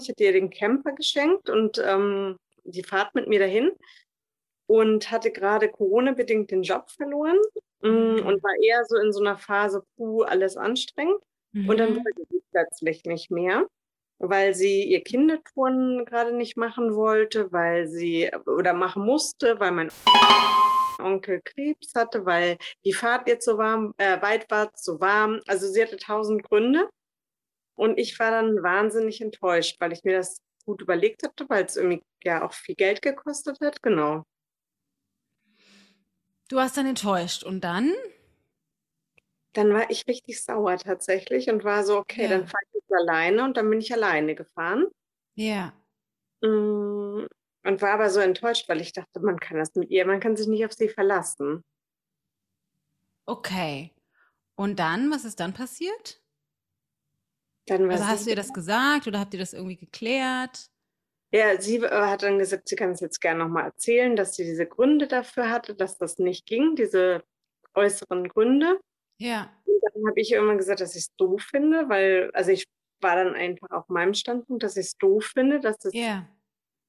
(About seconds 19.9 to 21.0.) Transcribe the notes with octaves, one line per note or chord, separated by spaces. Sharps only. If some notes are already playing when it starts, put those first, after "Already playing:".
B5
G#5
D#6
C6